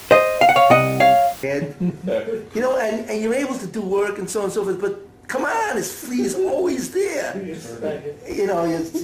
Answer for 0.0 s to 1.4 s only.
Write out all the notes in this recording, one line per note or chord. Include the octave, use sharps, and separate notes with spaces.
C5 D#5
F5
F#5
C#5 F5
C2 C3 D#5 F#5
C#5 F5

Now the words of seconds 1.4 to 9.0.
head? You know, and, and you're able to do work and so on and so forth, but come on, this flea is always there. You know, it's,